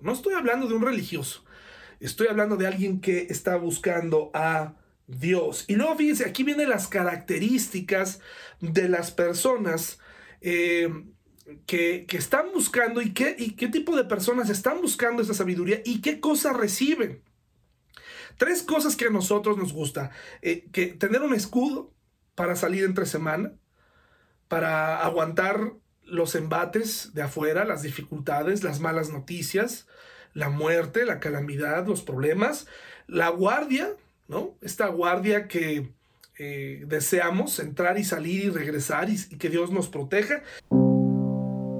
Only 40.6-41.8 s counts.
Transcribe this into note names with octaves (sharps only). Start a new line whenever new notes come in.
C3 G3 C4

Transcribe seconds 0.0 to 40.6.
No estoy hablando de un religioso, estoy hablando de alguien que está buscando a Dios. Y luego fíjense, aquí vienen las características de las personas eh, que, están buscando y qué, y qué tipo de personas están buscando esa sabiduría y qué cosas reciben. Tres cosas que a nosotros nos gusta. Eh, que tener un escudo para salir entre semana, para aguantar los embates de afuera, las dificultades, las malas noticias, la muerte, la calamidad, los problemas, la guardia, ¿no? Esta guardia que eh, deseamos entrar y salir y regresar y, y, que Dios nos proteja,